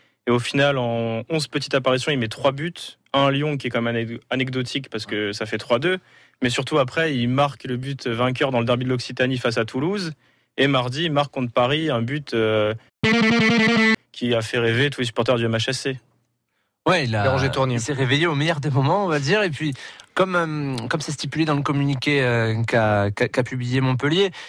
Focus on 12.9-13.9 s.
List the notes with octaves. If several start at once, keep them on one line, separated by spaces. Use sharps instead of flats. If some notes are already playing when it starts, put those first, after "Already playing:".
A3
A#3
A3
A#3
A3
A#3
A3
A#3
A3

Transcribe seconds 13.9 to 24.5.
qui a fait rêver tous les supporters du MHSC. Ouais, il, a- il s'est réveillé au meilleur des moments, on va dire. Et puis, comme euh, comme c'est stipulé dans le communiqué euh, qu'a publié Montpellier,